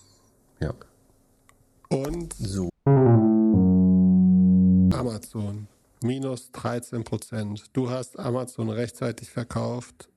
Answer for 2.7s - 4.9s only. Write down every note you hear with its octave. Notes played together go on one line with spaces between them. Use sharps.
C#3
C3
A#2
A2
F#2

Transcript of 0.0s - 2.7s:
Ja. Und so.